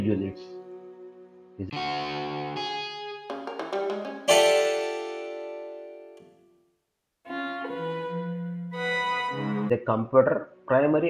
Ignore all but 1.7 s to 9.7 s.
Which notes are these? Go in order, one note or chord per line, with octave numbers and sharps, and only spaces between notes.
D3 F#4
G#4
C#3
A#4
E3
G3
G#3
C#4
D4 F4 G4 A4 E5 F#5
C#4 F4
E3 B4
F3
B4 F#5 B5 D#6
G#2 C#3 G#3